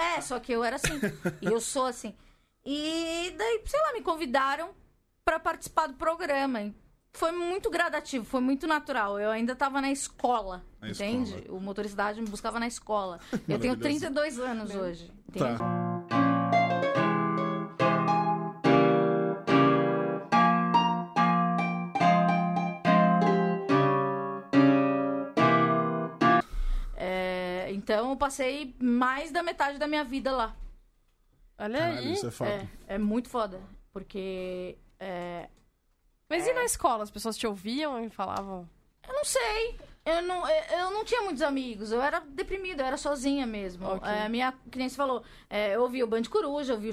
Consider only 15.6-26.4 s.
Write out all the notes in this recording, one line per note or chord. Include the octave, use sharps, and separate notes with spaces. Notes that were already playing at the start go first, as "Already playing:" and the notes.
Already playing: A#2 F3
A#2 F3 C#4
F5
C5
C#5
C3 E3 G#3
C#5
C3 E3 G#3 C5
G#5
C#3 E3 G3 A#3
C#3 E3 G3 A#3
F3 A#3 G#5
A#5
F3 A#3 G#5
G5
G5
F3 G#3 C4 F5
G5
G5
F3 G#3 C4 F5
G#4
G4
C#3 G3 C#4
C#3 G3 C#4
C3 E3 A#3 E4
C3 E3 A#3 F4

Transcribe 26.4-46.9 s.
Tá. É, então eu passei mais da metade da minha vida lá. Olha Caralho, aí. isso é fato. É, é muito foda. Porque. é, Mas e na escola? As pessoas te ouviam e falavam? eu não sei. Eu não, eu não tinha muitos amigos, eu era deprimida, eu era sozinha mesmo. Ok. É, minha, que nem você falou, é, eu ouvia o Band Coruja, eu ouvia o